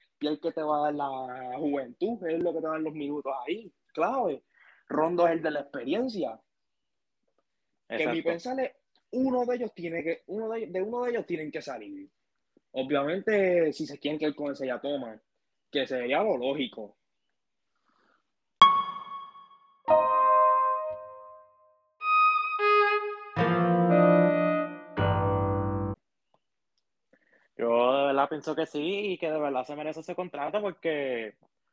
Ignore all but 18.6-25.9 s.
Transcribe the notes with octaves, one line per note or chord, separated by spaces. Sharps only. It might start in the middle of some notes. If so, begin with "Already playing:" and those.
C#6
C5 D#5 A#5
D#6
G#4
E3 F3 A#3
D4 D#5
A1 G2 F#6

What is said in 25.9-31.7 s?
Yo de verdad pienso que sí y que de verdad se merece ese contrato porque